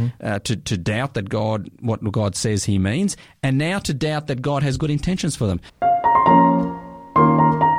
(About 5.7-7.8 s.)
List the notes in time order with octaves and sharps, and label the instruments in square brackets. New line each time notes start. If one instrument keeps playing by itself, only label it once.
[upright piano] F5
A#5
C6
[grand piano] F3 A#3 C#4 [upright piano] A#5
[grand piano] D#3 A#3 C#4 F4 [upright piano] C6
[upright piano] A#5
A#5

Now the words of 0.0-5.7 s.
uh, to to doubt that God what God says He means, and now to doubt that God has good intentions for them.